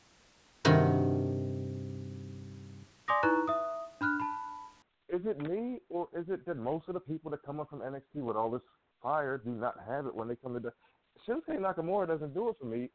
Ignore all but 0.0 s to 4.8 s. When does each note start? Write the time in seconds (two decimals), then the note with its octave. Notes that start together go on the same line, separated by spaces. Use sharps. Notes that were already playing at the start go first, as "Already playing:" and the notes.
0.65 G2 C3 D#3 F#4
3.08 D5 G#5 C6 D6 D#6 A#6
3.23 D#4 E4 B4 A#5 C#6 F#6
3.47 E5 D#6
4.01 D4 B5 F6 F#6
4.20 A5 B5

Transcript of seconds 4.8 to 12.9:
is it me or is it that most of the people that come up from NXT with all this fire do not have it when they come to the Shinsuke Nakamura doesn't do it for me.